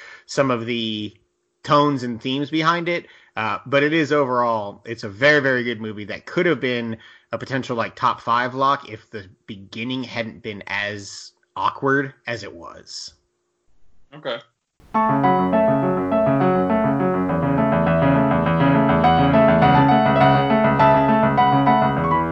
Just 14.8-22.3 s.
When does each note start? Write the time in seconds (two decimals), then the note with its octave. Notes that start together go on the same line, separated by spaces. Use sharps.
14.94 A3 A5 C#6
15.09 C#3
15.23 F#3 F#5 B5
15.39 F#2
15.52 A3 E5 A5
15.68 C#3
15.83 F#3
15.97 F#2
16.11 A3 E5
16.26 C#3
16.40 F#3 F#5
16.55 F#2
16.70 A3
16.84 C#3
17.00 F#3
17.14 F#2
17.29 E2
17.42 C#3
17.58 A3
17.72 E2
17.86 E2 E5
18.02 C#3
18.16 A3
18.31 E2
18.46 E2
18.60 C#3
18.75 A3
18.89 E2
19.03 E2 F#5
19.18 C#3
19.33 A3 E5
19.48 E2
19.62 C#2 F#5
19.75 C#3 A5
19.88 A3 F#5
20.05 C#2
20.16 E5
20.21 C#2 F#5
20.35 C#3
20.50 A3
20.64 C#2
20.79 C#2 E5 A5
20.94 C#3
21.08 A3
21.23 C#2
21.38 C#2 F#5 B5
21.52 C#3
21.66 A3 F#5 B5
21.81 C#2
21.96 E2
22.04 C#6
22.11 E3 B5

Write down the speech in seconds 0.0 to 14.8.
some of the tones and themes behind it. Uh, but it is overall, it's a very, very good movie that could have been a potential like top five lock if the beginning hadn't been as awkward as it was. Okay.